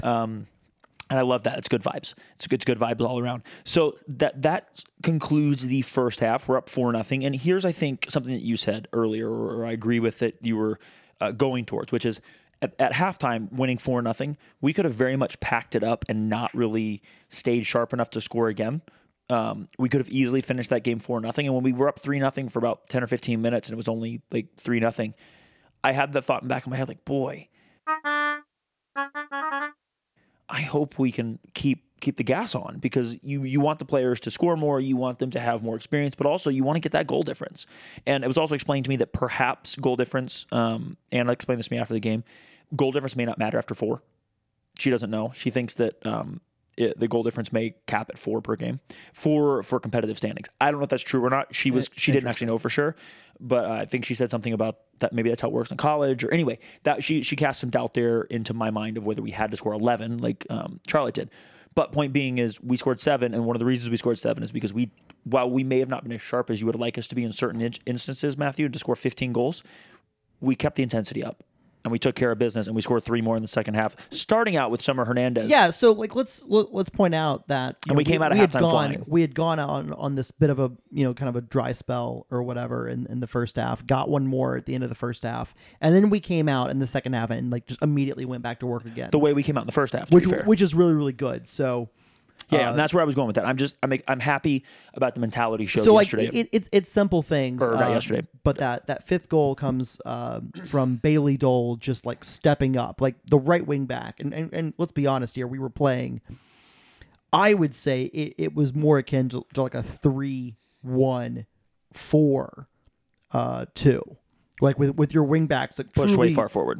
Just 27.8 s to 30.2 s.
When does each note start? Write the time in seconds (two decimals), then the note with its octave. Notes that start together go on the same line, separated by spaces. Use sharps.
27.87 D#4
28.05 D4
28.96 C#4
29.15 D4
29.32 C#4
29.41 D#4
29.51 C#4
29.60 D4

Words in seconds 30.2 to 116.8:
I hope we can keep keep the gas on because you you want the players to score more, you want them to have more experience, but also you want to get that goal difference. And it was also explained to me that perhaps goal difference, um, and I explained this to me after the game, goal difference may not matter after four. She doesn't know. She thinks that um, it, the goal difference may cap at four per game for for competitive standings. I don't know if that's true or not. She was she didn't actually know for sure, but I think she said something about that. Maybe that's how it works in college. Or anyway, that she she cast some doubt there into my mind of whether we had to score eleven like um, Charlotte did. But point being is we scored seven, and one of the reasons we scored seven is because we, while we may have not been as sharp as you would like us to be in certain in- instances, Matthew, to score 15 goals, we kept the intensity up and we took care of business and we scored three more in the second half, starting out with Summer Hernandez. Yeah, so like let's let, let's point out that And we came out of had halftime gone flying. we had gone on on this bit of a you know kind of a dry spell or whatever in, in the first half, got one more at the end of the first half, and then we came out in the second half and like just immediately went back to work again, the way we came out in the first half, which which is really really good. So yeah, uh, and that's where I was going with that. I'm just, I'm, I'm happy about the mentality show so like yesterday. it, it's it's simple things. Or not uh, yesterday. but that that fifth goal comes uh, from Bailey Dole just like stepping up, like the right wing back. And and, and let's be honest here, we were playing. I would say it, it was more akin to, to like a three one four uh two. Like with with your wing backs like Pushed way far forward.